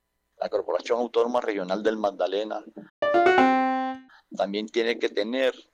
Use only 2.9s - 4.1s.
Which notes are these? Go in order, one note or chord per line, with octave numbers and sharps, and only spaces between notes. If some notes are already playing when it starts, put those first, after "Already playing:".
D5
F4
F#4
C4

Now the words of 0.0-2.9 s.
La Corporación Autónoma Regional del Magdalena